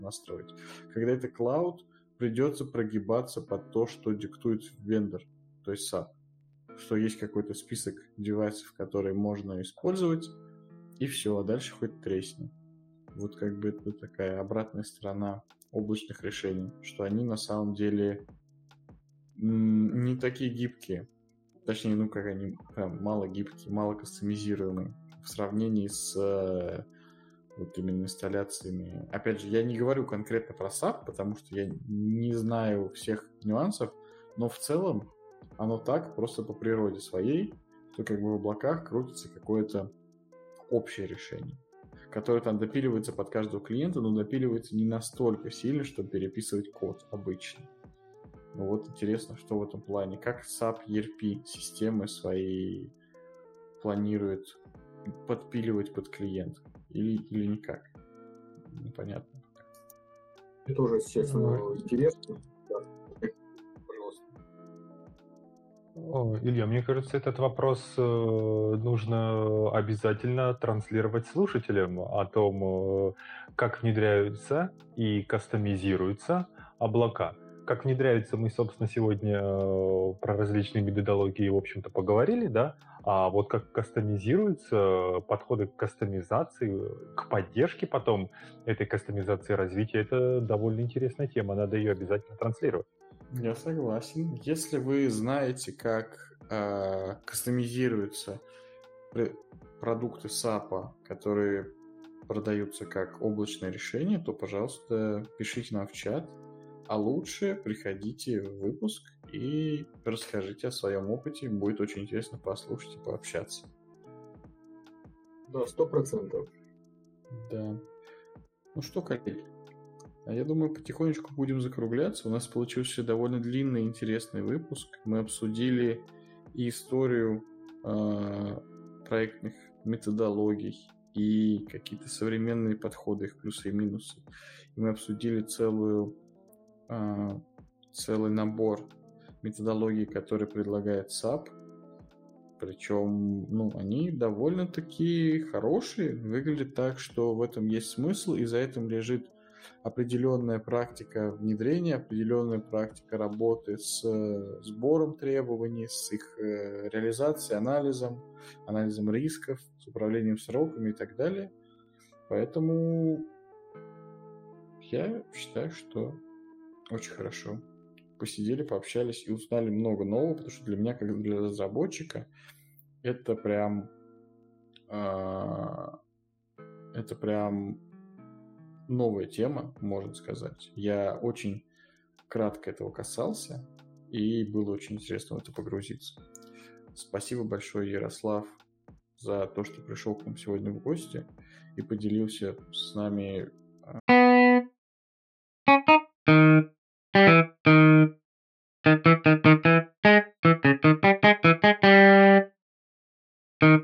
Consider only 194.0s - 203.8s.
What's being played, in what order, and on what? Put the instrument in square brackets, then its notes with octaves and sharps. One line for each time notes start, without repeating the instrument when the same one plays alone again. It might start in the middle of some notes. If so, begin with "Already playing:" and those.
[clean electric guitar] B3
C#4
D#4
D#3
G3
E3
D#3
D#3
E3
D#3
D#3
E3
G#3
E3
C#3
D#3
G3
G#3
E3
G#3
G3
D#3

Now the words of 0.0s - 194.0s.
настроить. Когда это клауд, придется прогибаться под то, что диктует вендор, то есть SAP. Что есть какой-то список девайсов, которые можно использовать, и все, а дальше хоть тресни. Вот как бы это такая обратная сторона облачных решений, что они на самом деле не такие гибкие. Точнее, ну как они прям мало гибкие, мало кастомизируемые в сравнении с э, вот именно инсталляциями. Опять же, я не говорю конкретно про SAP, потому что я не знаю всех нюансов, но в целом оно так просто по природе своей, что как бы в облаках крутится какое-то общее решение, которое там допиливается под каждого клиента, но допиливается не настолько сильно, чтобы переписывать код обычно. Ну вот интересно, что в этом плане. Как SAP ERP системы свои планирует подпиливать под клиент? Или, или никак? Непонятно. Это тоже, естественно, ну, интересно. О, Илья, мне кажется, этот вопрос э, нужно обязательно транслировать слушателям о том, э, как внедряются и кастомизируются облака. Как внедряются, мы, собственно, сегодня э, про различные методологии, в общем-то, поговорили, да, а вот как кастомизируются подходы к кастомизации, к поддержке потом этой кастомизации развития, это довольно интересная тема, надо ее обязательно транслировать. Я согласен. Если вы знаете, как э, кастомизируются продукты SAP, которые продаются как облачное решение, то, пожалуйста, пишите нам в чат. А лучше приходите в выпуск и расскажите о своем опыте. Будет очень интересно послушать и пообщаться. Да, сто процентов. Да. Ну что, коллеги, а я думаю, потихонечку будем закругляться. У нас получился довольно длинный и интересный выпуск. Мы обсудили и историю э, проектных методологий, и какие-то современные подходы, их плюсы и минусы. И мы обсудили целую, целый набор методологий, которые предлагает SAP. Причем, ну, они довольно-таки хорошие. Выглядит так, что в этом есть смысл, и за этим лежит определенная практика внедрения, определенная практика работы с э, сбором требований, с их э, реализацией, анализом, анализом рисков, с управлением сроками и так далее. Поэтому я считаю, что очень хорошо. Посидели, пообщались и узнали много нового, потому что для меня, как для разработчика, это прям э, это прям новая тема, можно сказать. Я очень кратко этого касался, и было очень интересно в это погрузиться. Спасибо большое, Ярослав, за то, что пришел к нам сегодня в гости и поделился с нами